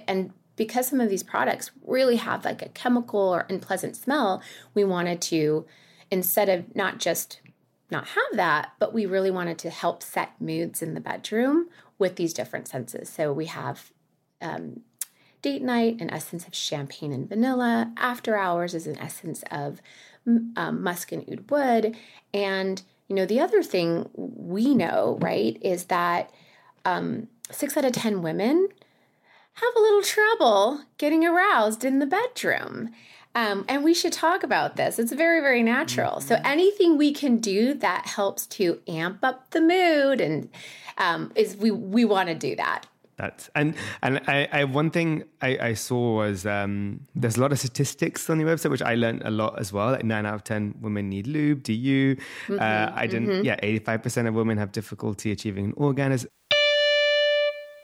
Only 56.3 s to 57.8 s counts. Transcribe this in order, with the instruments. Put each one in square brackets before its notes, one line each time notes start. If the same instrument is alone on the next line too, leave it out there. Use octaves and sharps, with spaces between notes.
[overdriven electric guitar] D5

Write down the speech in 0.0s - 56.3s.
And because some of these products really have like a chemical or unpleasant smell, we wanted to, instead of not just not have that, but we really wanted to help set moods in the bedroom with these different senses. So we have um, date night, an essence of champagne and vanilla. After hours is an essence of um, musk and oud wood. And you know, the other thing we know, right, is that um, six out of 10 women have a little trouble getting aroused in the bedroom. Um, and we should talk about this. It's very, very natural. Mm-hmm. So anything we can do that helps to amp up the mood and um, is we we want to do that. That's and and I, I one thing I, I saw was um, there's a lot of statistics on your website which I learned a lot as well. Like nine out of ten women need lube. Do you? Mm-hmm, uh, I didn't. Mm-hmm. Yeah, eighty five percent of women have difficulty achieving an orgasm.